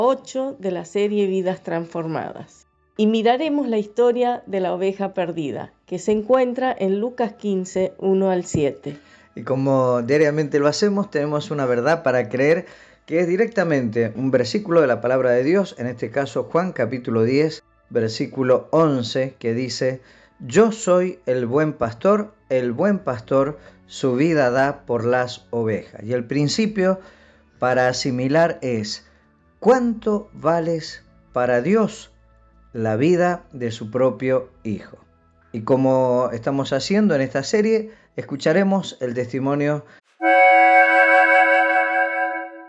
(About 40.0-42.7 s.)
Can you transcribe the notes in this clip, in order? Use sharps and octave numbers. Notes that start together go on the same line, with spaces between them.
E4 C#5 F#5 G6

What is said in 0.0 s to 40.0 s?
8 de la serie Vidas Transformadas y miraremos la historia de la oveja perdida, que se encuentra en Lucas 15, 1 al 7. Y como diariamente lo hacemos, tenemos una verdad para creer que es directamente un versículo de la palabra de Dios, en este caso Juan capítulo 10, versículo 11, que dice, Yo soy el buen pastor, el buen pastor su vida da por las ovejas. Y el principio para asimilar es, ¿cuánto vales para Dios la vida de su propio Hijo? Y como estamos haciendo en esta serie, escucharemos el testimonio